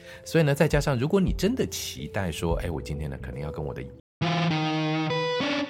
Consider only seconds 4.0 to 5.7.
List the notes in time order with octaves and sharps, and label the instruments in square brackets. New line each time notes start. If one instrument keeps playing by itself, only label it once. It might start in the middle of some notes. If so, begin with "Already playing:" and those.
[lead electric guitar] E3 F4
D#3
B4
C#4 D4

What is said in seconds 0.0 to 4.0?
所以呢，再加上如果你真的期待说，哎，我今天呢可能要跟我的